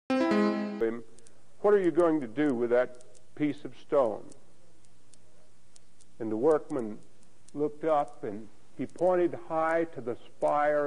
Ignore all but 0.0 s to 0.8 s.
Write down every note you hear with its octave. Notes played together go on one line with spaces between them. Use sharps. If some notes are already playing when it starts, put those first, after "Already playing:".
C4
E4
G#3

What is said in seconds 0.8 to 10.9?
him, What are you going to do with that piece of stone? And the workman looked up and he pointed high to the spire